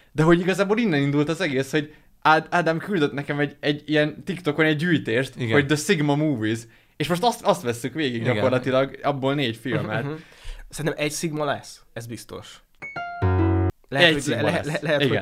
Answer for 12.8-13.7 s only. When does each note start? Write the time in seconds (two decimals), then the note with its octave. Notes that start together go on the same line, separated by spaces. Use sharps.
12.82 C#7
12.96 F5
13.22 F#2
13.38 E4